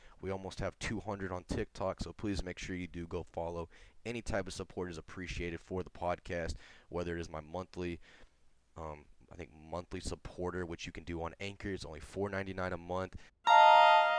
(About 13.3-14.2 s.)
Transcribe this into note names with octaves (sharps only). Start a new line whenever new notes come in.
D#5 F5 A5 A#5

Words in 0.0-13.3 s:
We almost have 200 on TikTok, so please make sure you do go follow. Any type of support is appreciated for the podcast, whether it is my monthly. Um, I think monthly supporter, which you can do on Anchor. It's only $4.99 a month.